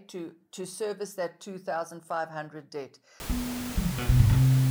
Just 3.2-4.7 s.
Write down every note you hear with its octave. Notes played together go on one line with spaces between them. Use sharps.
B3
G3
C3
B2
B2
G#2
C3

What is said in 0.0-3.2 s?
to, to service that 2,500 debt.